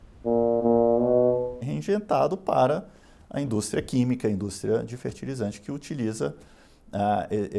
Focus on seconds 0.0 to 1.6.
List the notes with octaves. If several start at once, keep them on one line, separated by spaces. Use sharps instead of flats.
A#2
A#2
B2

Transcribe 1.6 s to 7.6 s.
reinjetado para a indústria química, a indústria de fertilizante que utiliza é,